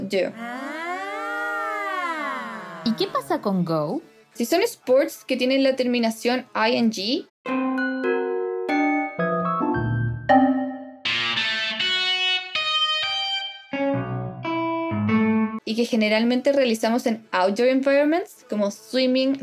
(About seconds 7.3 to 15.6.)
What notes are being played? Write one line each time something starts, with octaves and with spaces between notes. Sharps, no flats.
C4 B4 C5
F#6
F#4 A#4
D4 D#5 G5 C#7
F3 B4 E5 D#6 G#6
C#6 E6
B3 D4 D#4 F4 A5
G#1 D2 A#2 G6
C4 C#4 D5 D#5
A#2
A3
F#4
D#5
G5
C#4
B1
E4
G#2
A3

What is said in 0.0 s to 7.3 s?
do. ¿Y qué pasa con go? Si son sports que tienen la terminación ing